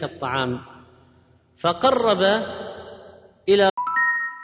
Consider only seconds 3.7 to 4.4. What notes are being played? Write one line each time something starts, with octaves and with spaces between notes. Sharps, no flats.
B5
E6
A#6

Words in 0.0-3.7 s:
الطعام فقرب إلى